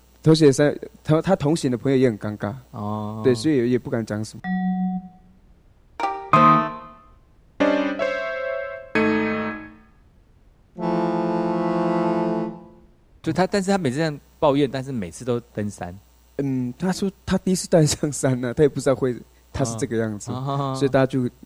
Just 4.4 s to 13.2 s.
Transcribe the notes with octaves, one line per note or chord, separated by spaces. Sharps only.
F#3
G4 A#4
D#3 A3 A#3 C5 C6 D#6
G3 C#4 D4 C5 D5 D#5
C5 C#5 E5
G#1 A3 D#4 G#6 C#7 D#7
E3 F3 A3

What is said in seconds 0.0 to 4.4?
同学三他他同行的朋友也很尴尬，哦，对，所以也也不敢讲什么。